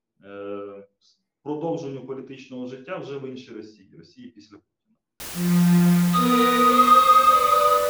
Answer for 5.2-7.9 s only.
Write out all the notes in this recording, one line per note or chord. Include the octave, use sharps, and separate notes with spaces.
F3
B3 A#4 B4 D#6
C5 C#6
B4 D5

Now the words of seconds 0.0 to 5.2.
е, продовженню політичного життя вже в іншій Росії, Росії після Путіна.